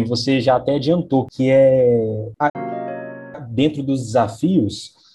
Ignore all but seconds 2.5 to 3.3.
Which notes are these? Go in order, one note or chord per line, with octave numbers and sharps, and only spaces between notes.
C3 F#3 A#3 C#4 F4 F5
D#5
C#5